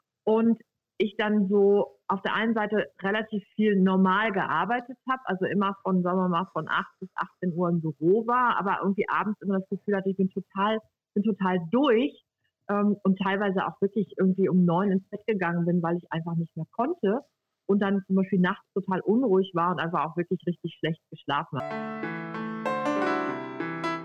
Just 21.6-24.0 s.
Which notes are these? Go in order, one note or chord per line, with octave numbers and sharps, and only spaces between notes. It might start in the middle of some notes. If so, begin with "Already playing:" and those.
Already playing: D3 E5
A3
E3
A3
D3 C5
D4
G3
F#4
E4
C3
E3
E4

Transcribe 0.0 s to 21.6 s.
Und ich dann so auf der einen Seite relativ viel normal gearbeitet habe, also immer von, sagen wir mal, von 8 bis 18 Uhr im Büro war, aber irgendwie abends immer das Gefühl hatte, ich bin total, bin total durch ähm, und teilweise auch wirklich irgendwie um neun ins Bett gegangen bin, weil ich einfach nicht mehr konnte und dann zum Beispiel nachts total unruhig war und einfach auch wirklich richtig schlecht geschlafen